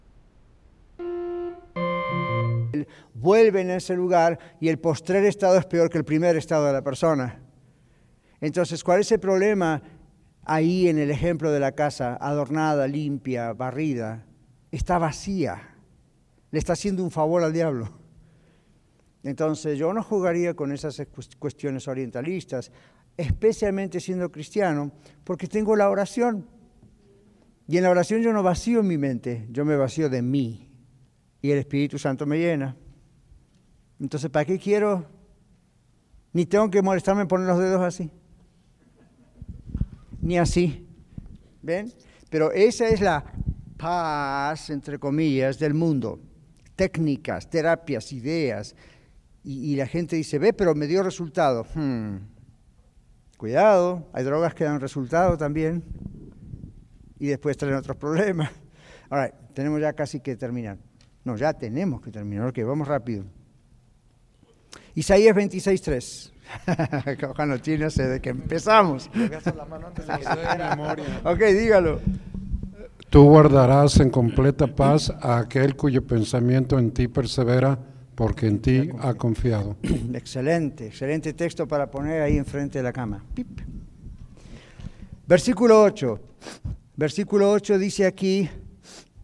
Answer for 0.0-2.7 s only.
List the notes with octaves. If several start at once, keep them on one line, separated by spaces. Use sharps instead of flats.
F4
F3 C5 D5 C6
C#3 F3
A#2